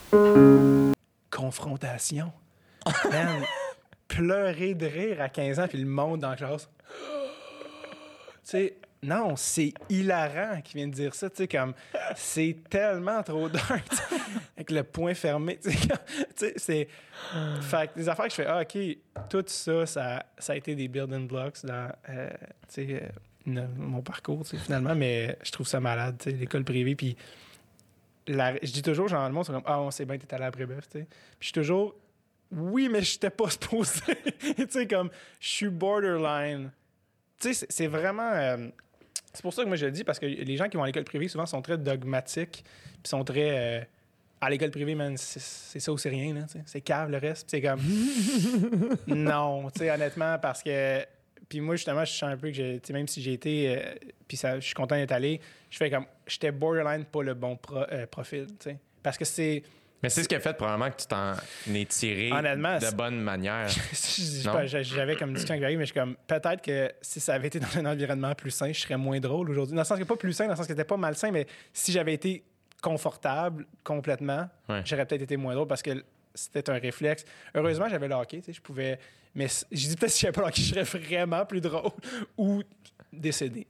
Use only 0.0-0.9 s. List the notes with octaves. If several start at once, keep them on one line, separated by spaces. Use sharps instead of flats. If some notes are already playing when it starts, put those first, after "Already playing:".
G#3
C#3
C#3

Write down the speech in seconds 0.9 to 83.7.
confrontation. Pleurer de rire à 15 ans puis le monde dans la classe. Tu sais, non, c'est hilarant qui vient de dire ça, tu sais, comme, c'est tellement trop dark, avec le point fermé, tu sais, c'est... Fait que des affaires que je fais, ah, OK, tout ça, ça, ça a été des building blocks dans, euh, tu sais, euh, mon parcours, tu sais, finalement, mais je trouve ça malade, tu sais, l'école privée, puis je dis toujours, genre, le monde, c'est comme, ah, on sait bien, t'es allé à la Brébeuf, tu sais. Puis je suis toujours, oui, mais j'étais pas supposé. tu sais, comme, je suis borderline. Tu sais, c'est- c'est vraiment. euh, c'est pour ça que moi je le dis, parce que les gens qui vont à l'école privée, souvent, sont très dogmatiques, puis sont très. euh, à l'école privée, man, c'est ça ou c'est rien. C'est cave le reste, c'est comme. non, tu sais, honnêtement, parce que. Puis moi, justement, je sens un peu que j'ai, tu sais, même si j'ai été, euh, puis je suis content d'être allé, je fais comme, j'étais borderline pas le bon pro- euh, profil, tu sais. Parce que c'est, Mais c'est ce qui a fait probablement que tu t'en es tiré Honnêtement, de bonne manière. Je J'avais comme discussion avec Gary, mais je suis comme peut-être que si ça avait été dans un environnement plus sain, je serais moins drôle aujourd'hui. Dans le sens que pas plus sain, dans le sens que c'était pas malsain, mais si j'avais été confortable complètement, Ouais. j'aurais peut-être été moins drôle parce que c'était un réflexe. Heureusement, j'avais le hockey, tu sais, je pouvais. Mais je dis peut-être si j'avais pas le hockey, je serais vraiment plus drôle ou décédé.